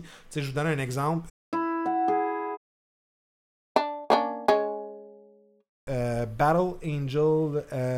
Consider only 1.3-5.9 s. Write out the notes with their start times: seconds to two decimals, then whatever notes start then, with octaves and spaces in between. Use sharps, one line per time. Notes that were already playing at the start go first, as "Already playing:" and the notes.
1.53 E4
1.86 F#5
2.08 G#4
3.76 D4
4.10 A#3 C#4 D4
4.48 G#3 C#4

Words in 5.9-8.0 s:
Euh, Battle Angel